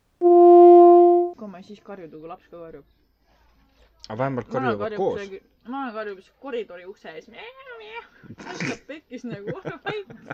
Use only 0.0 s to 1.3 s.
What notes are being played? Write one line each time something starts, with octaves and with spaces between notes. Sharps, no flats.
F4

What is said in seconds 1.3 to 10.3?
komme, siis karjuda, kui laps ka karjub. aga vähemalt karjuvad koos. vana karjub siis koridori ukse ees. viskab pekkis nagu,